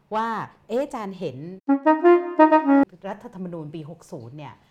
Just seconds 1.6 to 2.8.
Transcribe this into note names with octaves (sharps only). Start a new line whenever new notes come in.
C#4
D#4
F4
D#4
D#4
C#4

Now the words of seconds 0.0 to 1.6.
ว่าเอ๊อาจารย์เห็น